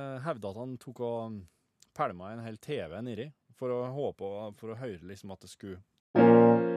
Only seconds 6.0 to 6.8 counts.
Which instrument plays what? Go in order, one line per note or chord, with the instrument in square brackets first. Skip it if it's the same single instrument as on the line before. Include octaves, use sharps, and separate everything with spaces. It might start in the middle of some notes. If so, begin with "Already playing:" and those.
[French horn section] A#2 [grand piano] F3 A#3 C#4 A#4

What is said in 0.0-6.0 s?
hevda at han tok og pælma en hel TV nedi for å håpe for å høre liksom at det skulle